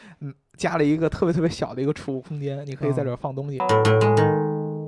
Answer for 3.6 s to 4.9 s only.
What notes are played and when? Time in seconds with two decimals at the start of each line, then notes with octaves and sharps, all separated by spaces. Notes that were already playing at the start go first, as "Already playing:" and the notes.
Already playing: F#3 B3
3.69 A2
3.85 A2
4.01 G#3
4.17 D#3